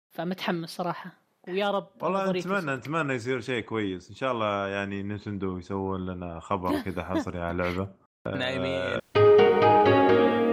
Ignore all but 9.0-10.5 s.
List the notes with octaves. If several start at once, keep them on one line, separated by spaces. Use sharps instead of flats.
D#4 G#4
F#4 A#4
D#4 G#4
C#4 F#4
A#3 D#4